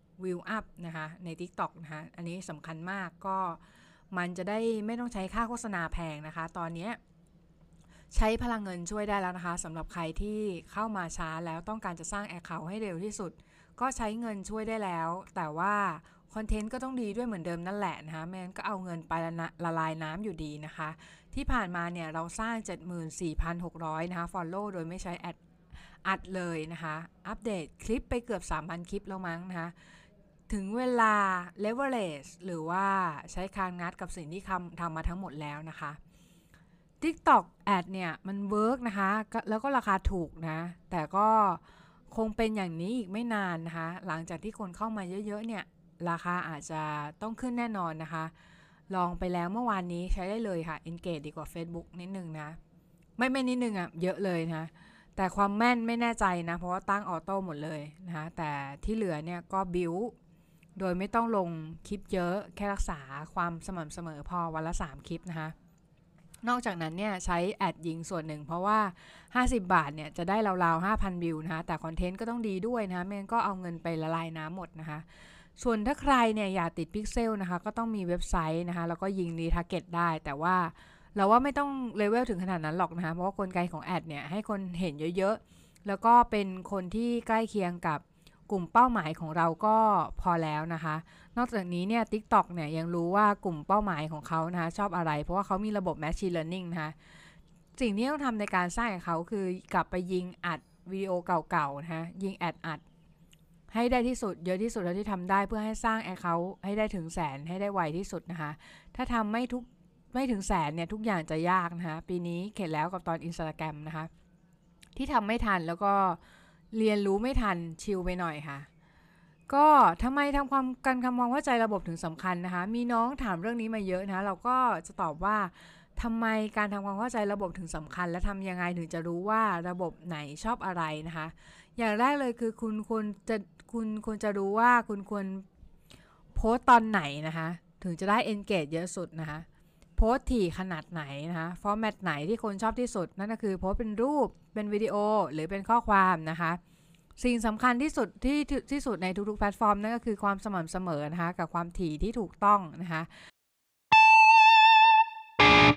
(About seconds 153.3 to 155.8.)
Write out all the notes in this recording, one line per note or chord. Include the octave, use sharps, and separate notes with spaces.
A5
D4 G#4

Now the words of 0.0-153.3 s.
วิวอัพนะคะใน TikTok นะคะอันนี้สำคัญมากก็ มันจะได้ไม่ต้องใช้ค่าโฆษณาแพงนะคะ ตอนนี้ใช้พลังเงินช่วยได้แล้วนะคะสำหรับใครที่เข้ามาช้าแล้วต้องการจะสร้างแอคเคาท์ให้เร็วที่สุดก็ใช้เงินช่วยได้แล้ว แต่ว่า content ก็ต้องดีด้วยเหมือนเดิมนั่นแหละนะคะไม่งั้นก็เอาเงินไปละ ละลายน้ำอยู่ดีนะคะที่ผ่านมาเนี่ยเราสร้าง 74,600 นะคะ Follow โดยไม่ใช้ ad อัดเลยนะคะ อัปเดตคลิปไปเกือบ 3,000 คลิปแล้วมั้งนะคะ ถึงเวลา leverage หรือว่า ใช้คานงัดกับสิ่งที่ทำทำมาทั้งหมดแล้วนะคะ TikTok ad เนี่ย มัน work นะคะ แล้วก็ราคาถูกนะแต่ก็คงเป็นอย่างนี้อีกไม่นานนะคะ หลังจากที่คนเข้ามาเยอะๆเนี่ยราคาอาจจะต้องขึ้นแน่นอนนะคะ ลองไปแล้วเมื่อวานนี้ใช้ได้เลยค่ะ Engage ดีกว่า Facebook นิดนึงนะ ไม่ไม่นิดนึงอะ่ะเยอะเลยนะแต่ความแม่นไม่แน่ใจนะ เพราะว่าตั้งออโต้หมดเลยนะคะแต่ที่เหลือเนี่ยก็บิวโดยไม่ต้องลงคลิปเยอะแค่รักษา ความสม่ำเสมอพอวันละ 3 คลิปนะคะ นอกจากนั้นเนี่ยใช้ ad ยิงส่วนหนึ่ง เพราะว่า 50 บาทเนี่ยจะได้ราวๆ 5,000 วิวนะคะแต่ content ก็ต้องดีด้วยนะคะไม่งั้นก็เอาเงินไปละลายน้ำหมดนะคะ ส่วนถ้าใครเนี่ยอยากติดพิกเซลนะคะ ก็ต้องมีเว็บไซต์นะคะ แล้วก็ยิง retarget ได้ แต่ว่า เราว่าไม่ต้องเลเวลถึงขนาดนั้นหรอกนะคะ เพราะว่ากลไกของ ad เนี่ยให้คนเห็นเยอะๆ แล้วก็เป็นคนที่ใกล้เคียงกับ กลุ่มเป้าหมายของเราก็พอแล้วนะคะ นอกจากนี้เนี่ย TikTok เนี่ยยังรู้ว่ากลุ่มเป้าหมายของเขานะคะ ชอบอะไร เพราะว่าเขามีระบบ Machine Learning นะคะ สิ่งที่ต้องทำในการสร้างของเขาคือกลับไปยิงอัดวิดีโอเก่าๆนะคะยิงแอดอัดให้ได้ที่สุดเยอะที่สุดเท่าที่ทำได้เพื่อให้สร้างแอคเคาท์ให้ได้ถึงแสนให้ได้ไวที่สุดนะคะถ้าทำไม่ทุกไม่ถึงแสนเนี่ยทุกอย่างจะยากนะคะ ปีนี้เข็ดแล้วกับตอนอินสตาแกรมนะคะที่ทำไม่ทันแล้วก็เรียนรู้ไม่ทันชิลไปหน่อยค่ะก็ทำไมทำความการคำมองว่าใจระบบถึงสำคัญนะคะ มีน้องถามเรื่องนี้มาเยอะนะะเราก็จะตอบว่าทำไมการทำความเข้าใจระบบถึงสำคัญ และทำยังไงถึงจะรู้ว่าระบบไหนชอบอะไรนะคะอย่างแรกเลยคือคุณควรจะคุณควรจะรู้ว่าคุณควรโพสต์ตอนไหนนะคะ ถึงจะได้ engage เยอะสุดนะคะ โพสต์ถี่ขนาดไหนนะคะฟอร์แมตไหนที่คนชอบที่สุด นั่นก็คือโพสเป็นรูปเป็นวิดีโอหรือเป็นข้อความนะคะสิ่งสำคัญที่สุดที่ที่สุดในทุกๆแพลตฟอร์มนั่นก็คือความสม่ำเสมอนะคะกับความถี่ที่ถูกต้องนะคะ